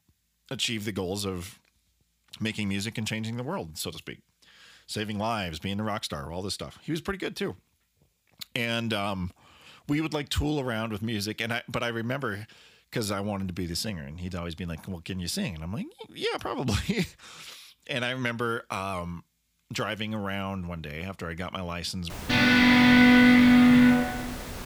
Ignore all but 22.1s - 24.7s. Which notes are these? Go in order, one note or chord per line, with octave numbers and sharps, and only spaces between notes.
B3 D4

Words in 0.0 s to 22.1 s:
achieve the goals of making music and changing the world, so to speak, saving lives, being a rock star, all this stuff. He was pretty good too. And, um, we would like tool around with music. And I, but I remember because I wanted to be the singer, and he'd always be like, "Well, can you sing?" And I'm like, "Yeah, probably." and I remember um, driving around one day after I got my license.